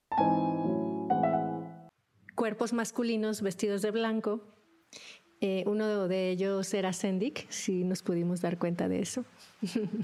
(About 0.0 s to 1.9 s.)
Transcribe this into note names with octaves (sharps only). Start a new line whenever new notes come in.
A5
G#2 E3 C4 D#4 G#5
A2 F#3 C#4 E4
A2 E3 G#3 C4 F#5
E5
F#5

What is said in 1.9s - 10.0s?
cuerpos masculinos vestidos de blanco eh, uno de ellos era Sendik, si nos pudimos dar cuenta de eso.